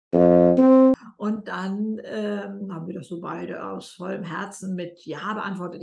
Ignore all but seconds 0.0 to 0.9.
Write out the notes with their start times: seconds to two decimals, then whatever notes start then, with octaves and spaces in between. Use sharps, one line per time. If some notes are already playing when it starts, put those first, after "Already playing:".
0.13 F2
0.58 C4